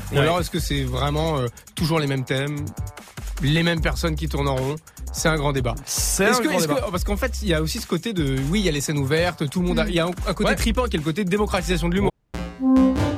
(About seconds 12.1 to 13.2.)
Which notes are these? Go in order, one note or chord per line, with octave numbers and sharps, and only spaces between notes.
A#1
C4
C2
C#2 F#2 A2 D4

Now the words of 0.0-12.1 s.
Ou Ouais. alors est-ce que c'est vraiment toujours les mêmes thèmes, les mêmes personnes qui tournent en rond c'est un grand débat. C'est un que- grand que- débat. parce qu'en fait, il y a aussi ce côté de, oui, il y a les scènes ouvertes, tout le monde, a- Mm. il y a un, un côté Ouais. tripant qui est le côté de démocratisation de l'humour.